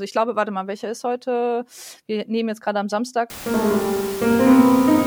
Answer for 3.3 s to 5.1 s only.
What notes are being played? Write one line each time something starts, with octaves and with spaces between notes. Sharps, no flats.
A#3
A3
G#3
G3
A#3
C4
B3
D#4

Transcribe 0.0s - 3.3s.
ich glaube, warte mal, welcher ist heute? Wir nehmen jetzt gerade am Samstag